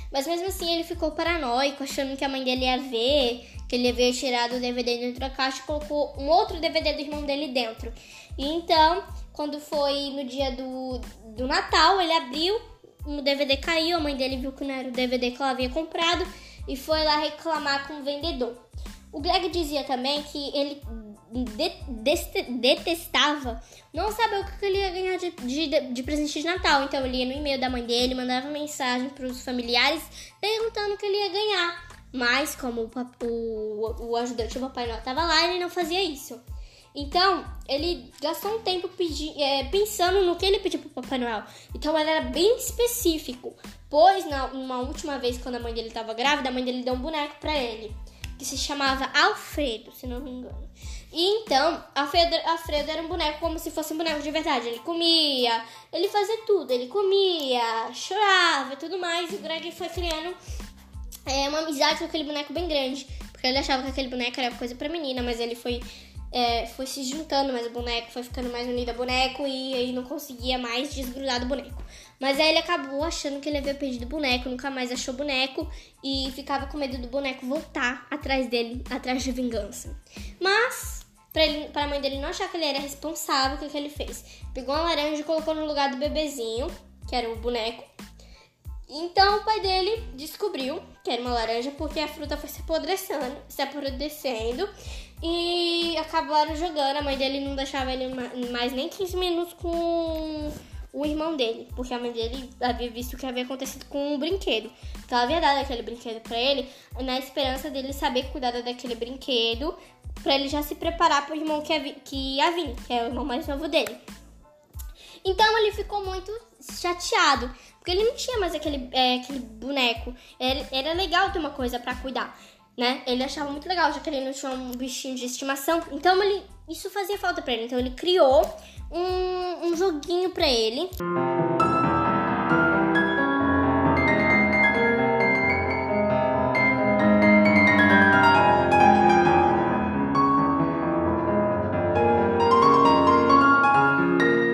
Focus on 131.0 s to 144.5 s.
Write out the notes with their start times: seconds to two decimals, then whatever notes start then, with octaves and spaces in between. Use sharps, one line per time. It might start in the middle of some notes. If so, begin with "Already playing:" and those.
Already playing: F3 C6
131.16 C3
131.38 E3
131.60 E1 E6
131.83 E2
132.05 C2
132.27 C2
132.50 E3 F6
132.72 G3
132.95 G3 G#6
133.18 C#4
133.40 F1
133.63 C3
133.85 E2
133.97 C7
134.07 G#3 A#6
134.19 C7
134.30 C#2 C7
134.53 C3 C7
134.63 G#6
134.75 A#3 C7
134.98 C3
135.20 G3 C7
135.35 C7
135.42 F1
135.50 C#7
135.66 C3 C#7
135.88 G#3
136.10 C3
136.33 E1
136.55 C4 C7
136.78 G#3
136.99 G#2 A#6
137.22 G#2 C7
137.45 G2 C#7
137.56 C7
137.67 G2 A#6
137.79 G#6
137.90 G3 G6
138.02 G6
138.12 C3 F6
138.23 A#5
138.34 F2 G#5
138.58 F2
138.72 G#5
138.80 C#2 G5
138.95 G#5
139.03 F3
139.09 G5
139.25 E2 G#5
139.47 E1
139.71 C#2
139.93 C#3
140.14 C#3 C#6
140.37 E2
140.59 E3
140.82 F2
141.04 E1
141.27 G#3
141.50 G1
141.73 F2
141.95 A#3 G#5
142.17 G3
142.40 A#3 A#5
142.51 C6
142.62 C#3 C#6
142.74 C6
142.84 F2 A#5
143.07 A#3 C6
143.29 C#4 C#6
143.41 F6
143.53 C#4
143.63 G#5
143.74 C#3 F6
143.98 F3
144.20 A#3 A#6